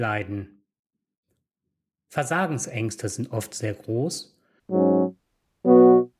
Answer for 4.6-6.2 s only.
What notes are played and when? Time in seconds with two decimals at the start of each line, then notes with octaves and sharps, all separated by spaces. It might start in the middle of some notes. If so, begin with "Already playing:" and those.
4.69 G#2 F#3 C#4
5.64 B2 F#3 B3 F#4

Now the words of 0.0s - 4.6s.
leiden. Versagensängste sind oft sehr groß